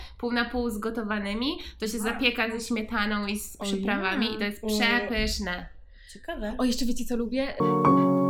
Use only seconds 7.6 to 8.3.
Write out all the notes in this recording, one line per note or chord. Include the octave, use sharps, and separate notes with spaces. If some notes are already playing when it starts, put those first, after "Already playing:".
Already playing: D3 F#3 A#3 C#6
C#3 F#3 C#4 C#6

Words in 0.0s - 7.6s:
pół na pół zgotowanymi. To się zapieka ze śmietaną i z O przyprawami i to jest przepyszne. Ciekawe. O, jeszcze wiecie co lubię?